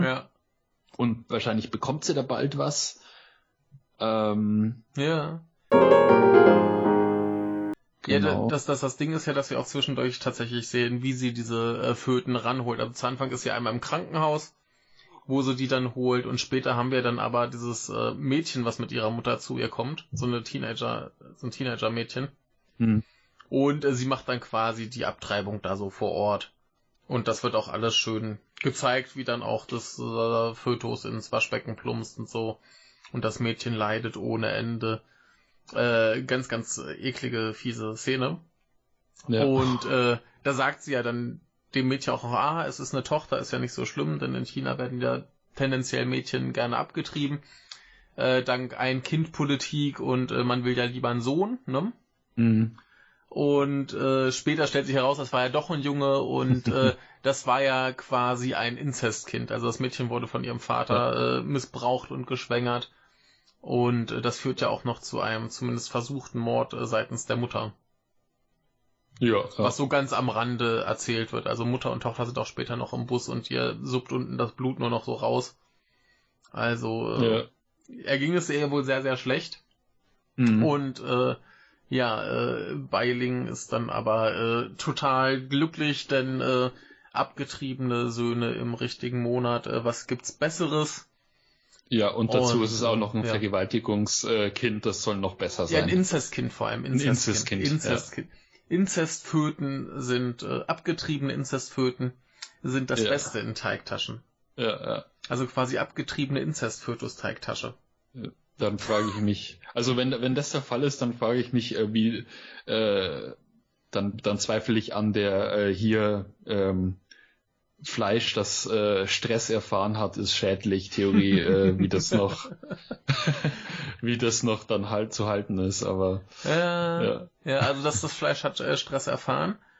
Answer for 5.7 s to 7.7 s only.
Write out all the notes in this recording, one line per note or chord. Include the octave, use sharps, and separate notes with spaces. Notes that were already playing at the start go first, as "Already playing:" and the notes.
F2 C3 F3 G#3 A#4 C#5
G#4 C5
A#4 C#5
A#2 G3 G4 A#4
G4 A#4
F4 G#4
G#2 F3 G#3 G#4 C5
G#2 D#3 G#3